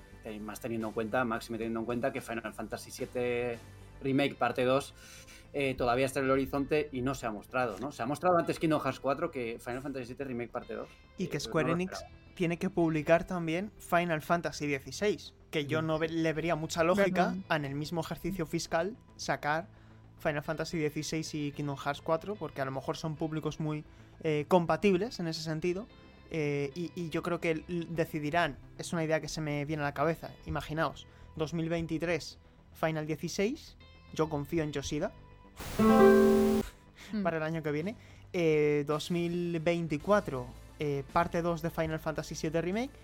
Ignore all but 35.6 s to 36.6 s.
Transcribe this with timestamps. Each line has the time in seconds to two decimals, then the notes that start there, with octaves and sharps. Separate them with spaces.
35.79 A3
35.89 C4
35.99 G4